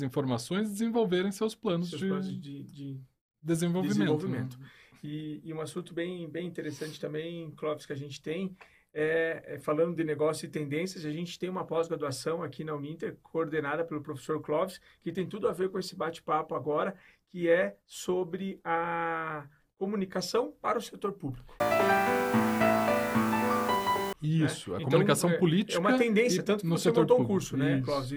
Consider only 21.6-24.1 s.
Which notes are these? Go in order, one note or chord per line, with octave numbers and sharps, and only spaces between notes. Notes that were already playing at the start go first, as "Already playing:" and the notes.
Already playing: A1 D5
E5
G3
G5
B3
A2
A1 E5
B3 D5
A2
A5
B3
D6
G3 B5
B5
G3